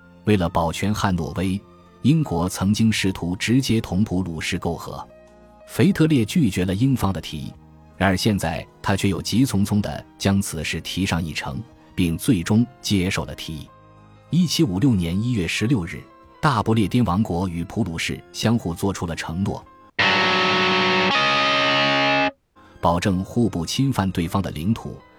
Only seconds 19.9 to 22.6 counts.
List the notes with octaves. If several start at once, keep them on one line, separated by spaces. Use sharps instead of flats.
G2 F#3
C#4 D#5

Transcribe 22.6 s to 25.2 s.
保证互不侵犯对方的领土，